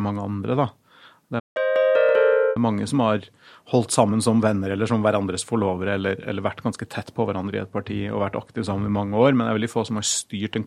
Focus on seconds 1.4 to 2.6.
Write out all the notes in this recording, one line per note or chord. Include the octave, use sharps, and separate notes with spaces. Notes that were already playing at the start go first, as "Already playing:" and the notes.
C5 D#5
C5 D#5
A#4 D5
A#4
A4 C5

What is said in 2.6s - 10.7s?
er mange som har holdt sammen som venner eller som hverandres forlovere, eller, eller, vært ganske tett på hverandre i et parti og vært aktive sammen i mange år, men det er veldig få som har styrt en